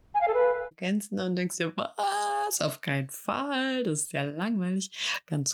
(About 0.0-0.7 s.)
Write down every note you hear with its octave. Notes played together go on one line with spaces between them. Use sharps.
G#5
F5
A4
B4